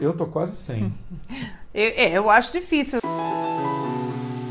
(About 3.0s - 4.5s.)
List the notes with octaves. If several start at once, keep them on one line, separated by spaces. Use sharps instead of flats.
E3 B5
G#5
A5
E3
A5
C#3
B5
B2 A5
B2